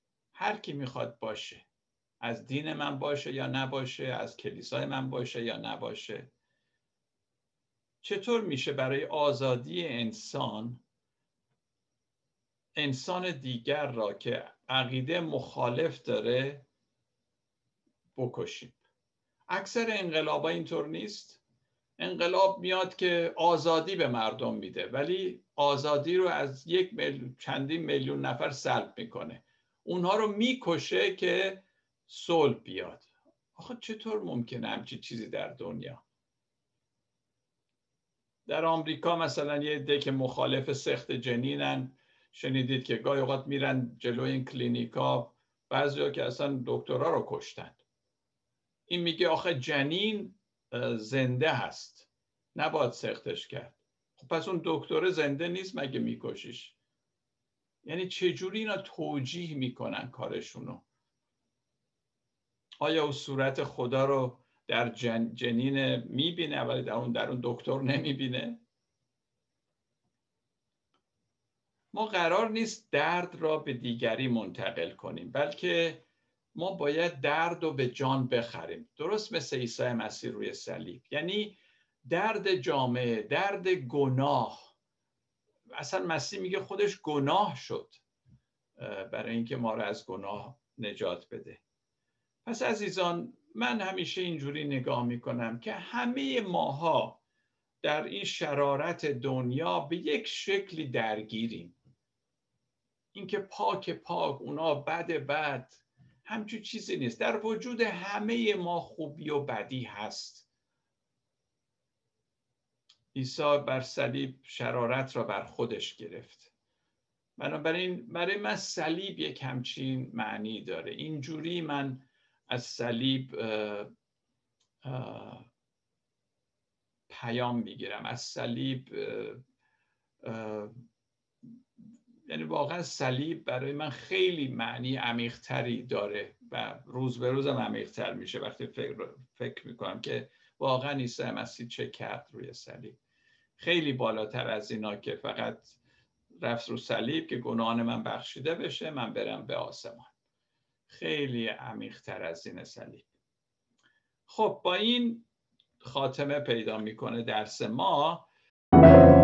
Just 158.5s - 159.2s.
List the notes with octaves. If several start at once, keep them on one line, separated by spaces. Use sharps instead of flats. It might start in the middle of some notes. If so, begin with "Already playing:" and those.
F2 C#3 E3 F#5
E5
C#5
C5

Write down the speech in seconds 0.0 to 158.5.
هر کی می‌خواد باشه. از دین من باشه یا نباشه از کلیسای من باشه یا نباشه. چطور میشه برای آزادی انسان انسان دیگر را که عقیده مخالف داره بکشیم؟ اکثر انقلاب اینطور نیست؟ انقلاب میاد که آزادی به مردم میده ولی آزادی رو از یک میلیون چندین میلیون نفر سلب می‌کنه. اونها رو می‌کشه که صلح بیاد. آخه چطور ممکنه همچی چیزی در دنیا؟ در آمریکا مثلا یه عده که مخالف سخت جنینن. شنیدید که گاهی اوقات میرن جلو این کلینیکا بعضیا که اصلا دکترها رو کشتن. این میگه آخه جنین زنده هست. نباید سختش کرد. خب پس اون دکتر زنده نیست مگه میکشیش؟ یعنی چجوری اینا توجیه می‌کنن کارشونو؟ آیا او صورت خدا رو در جن جنین می‌بینه ولی در اون در اون دکتر نمی‌بینه؟ ما قرار نیست درد را به دیگری منتقل کنیم بلکه ما باید درد رو به جان بخریم. درست مثل عیسی مسیح روی صلیب. یعنی درد جامعه درد گناه. اصلا مسیح میگه خودش گناه شد برای اینکه ما را از گناه نجات بده. پس عزیزان من همیشه اینجوری نگاه می‌کنم که همه ماها در این شرارت دنیا به یک شکلی درگیریم. اینکه پاک پاک اونا بد بد همچون چیزی نیست. در وجود همه ما خوبی و بدی هست. عیسی بر صلیب شرارت را بر خودش گرفت. بنابراین برای من صلیب یک همچین معنی داره. اینجوری من از صلیب پیام می‌گیرم. از صلیب یعنی واقعا صلیب برای من خیلی معنی عمیقتری داره و روز به روزم عمیقتر میشه وقتی فکر, فکر می‌کنم که واقعا عیسی مسیح چه کرد روی صلیب. خیلی بالاتر از اینا که فقط رفت رو صلیب که گناهان من بخشیده بشه من برم به آسمان. خیلی عمیقتر از این صلیب. خب با این خاتمه پیدا می‌کنه درس ما.